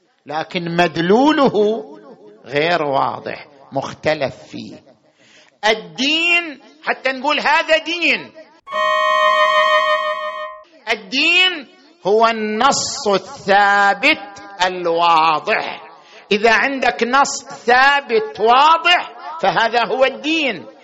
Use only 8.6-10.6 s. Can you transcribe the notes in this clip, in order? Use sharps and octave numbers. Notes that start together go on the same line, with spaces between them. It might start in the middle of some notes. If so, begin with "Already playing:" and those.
D#5 C6 C#6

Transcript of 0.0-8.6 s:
لكن مدلوله غير واضح مختلف فيه. الدين حتى نقول هذا دين